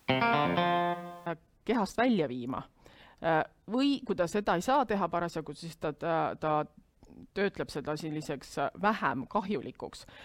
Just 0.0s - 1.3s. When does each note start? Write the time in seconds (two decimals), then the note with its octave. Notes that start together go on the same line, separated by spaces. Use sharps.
0.09 C3
0.21 A#3
0.33 D3
0.45 F2
0.57 F3